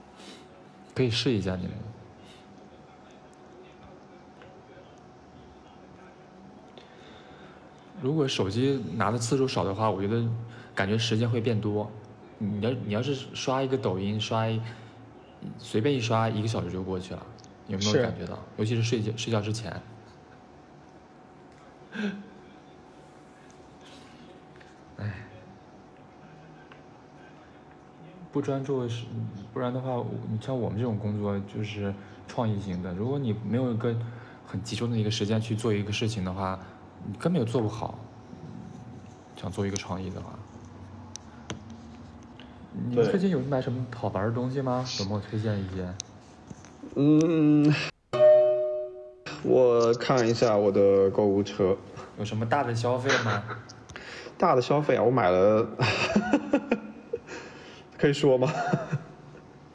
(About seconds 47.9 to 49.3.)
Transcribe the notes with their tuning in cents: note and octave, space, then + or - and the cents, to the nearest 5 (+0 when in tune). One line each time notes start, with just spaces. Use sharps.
F#4 +0 D#5 -35